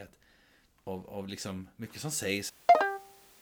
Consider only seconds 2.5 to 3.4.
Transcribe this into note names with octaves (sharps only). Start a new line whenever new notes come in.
F5
D#5
G4